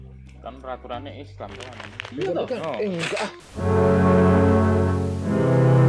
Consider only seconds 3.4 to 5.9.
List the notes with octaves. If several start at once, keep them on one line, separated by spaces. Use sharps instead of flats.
F#2 C#3 F#3 A3
C3 E3 G#3